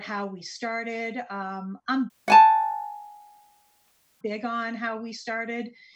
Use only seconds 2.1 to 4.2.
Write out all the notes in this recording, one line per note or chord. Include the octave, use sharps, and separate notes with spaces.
F#5 G#5 A5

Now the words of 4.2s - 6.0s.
big on how we started